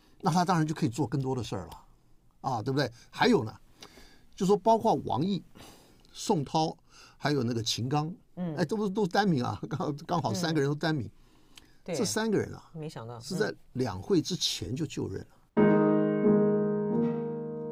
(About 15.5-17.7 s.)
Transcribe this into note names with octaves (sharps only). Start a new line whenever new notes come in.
D#3 G#3 D#4
D#3 G#3 D#4
D#3 A#3 D#4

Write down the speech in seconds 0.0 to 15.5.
那他当然就可以做更多的事儿了，啊，对不对？还有呢，就说包括王毅、宋涛，还有那个秦刚，嗯，哎，都是都是单名啊，刚刚好三个人都单名，对，这三个人啊没想到是在两会之前就就任了，